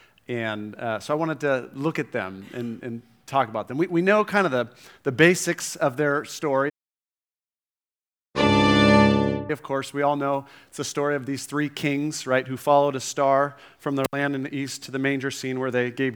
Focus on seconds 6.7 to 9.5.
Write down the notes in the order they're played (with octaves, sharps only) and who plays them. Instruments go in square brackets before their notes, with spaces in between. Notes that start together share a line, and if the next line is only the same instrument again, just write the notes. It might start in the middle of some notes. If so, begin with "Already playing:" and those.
[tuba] C#2 [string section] G#2 D4 D5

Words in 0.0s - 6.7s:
And uh, so I wanted to look at them and, and talk about them. We, we know kind of the, the basics of their story.